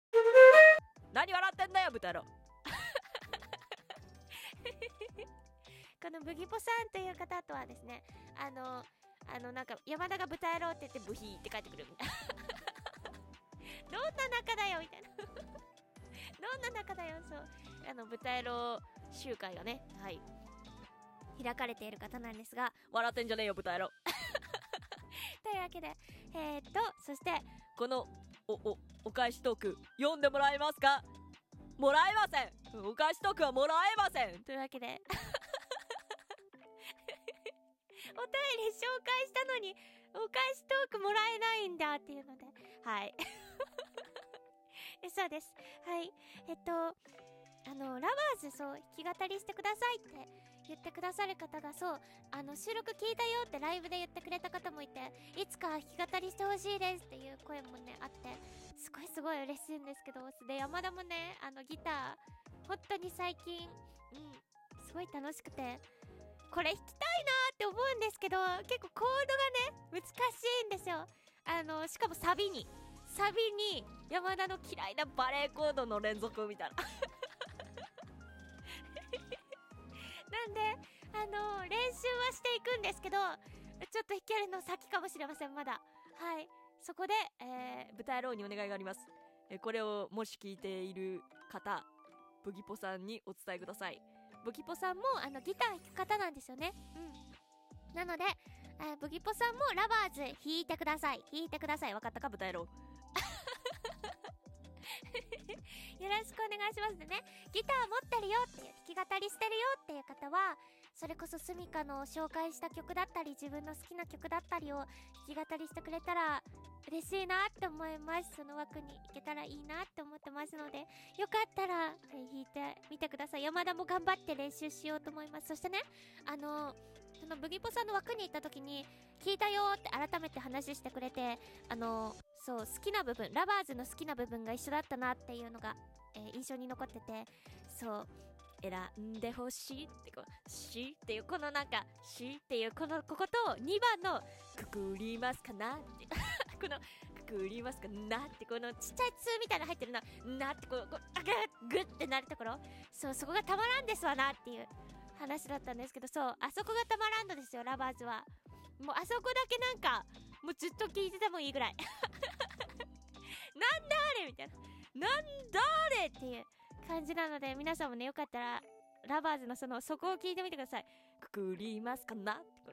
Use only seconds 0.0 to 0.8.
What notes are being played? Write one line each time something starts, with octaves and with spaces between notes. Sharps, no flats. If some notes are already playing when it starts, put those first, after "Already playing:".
A#4
A#4
C5
D#5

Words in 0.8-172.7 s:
何笑ってんだよ豚郎このブギポさんという方とはですねあのあのなんか山田が豚野郎って言ってブヒーって帰ってくるみたいな。どんな仲だよみたいな。どんな仲だよ。そう。あの豚野郎集会がねはい。開かれている方なんですが笑ってんじゃねえよ豚野郎。というわけでえー、っとそしてこのおおお返しトーク読んでもらえますか？もらえません。お返しトークはもらえません。というわけでお便り紹介したのにお返しトークもらえないんだっていうので。はい。そうです。はい。えっとあのラバーズそう弾き語りしてくださいって言ってくださる方がそうあの収録聞いたよってライブで言ってくれた方もいていつか弾き語りしてほしいですっていう声もねあってすごいすごい嬉しいんですけどで山田もねあのギター本当に最近うんすごい楽しくてこれ弾きたいなって思うんですけど結構コードがね難しいんですよ。あのしかもサビに。サビに山田の嫌いなバレーコードの連続みたいな。なんであの練習はしていくんですけどちょっと弾けるの先かもしれませんまだ。はい。そこで、えー、豚野郎にお願いがあります、えー、これをもし聞いている方ブギポさんにお伝えください。ブギポさんもあのギター弾く方なんですよね。うん。なので、えー、ブギポさんもラバーズ弾いてください。弾いてください。分かったか豚野郎。よろしくお願いしますでね。ギター持ってるよっていう弾き語りしてるよっていう方はそれこそスミカの紹介した曲だったり自分の好きな曲だったりを弾き語りしてくれたら嬉しいなって思います。その枠に行けたらいいなって思ってますのでよかったら、弾いてみてください。山田も頑張って練習しようと思います。そしてねあのそのブギポさんの枠に行った時に聞いたよって改めて話してくれてあのそう好きな部分ラバーズの好きな部分が一緒だったなっていうのが、えー、印象に残っててそう 選んでほしいってこう「し」っていうこのなんか「し」っていうこのここと2番の「くくりますかな」って。この「くくりますかな」ってこのちっちゃい「つ」みたいな入ってるな「な」ってこうこうあグッグッってなるところ。そうそこがたまらんですわなっていう話だったんですけどそうあそこがたまらんのですよラバーズは。もうあそこだけなんかもうずっと聞いててもいいぐらい。なんだあれみたいな。なんだあれっていう感じなので皆さんもねよかったらラバーズのそのそこを聞いてみてください。くくりますかなって。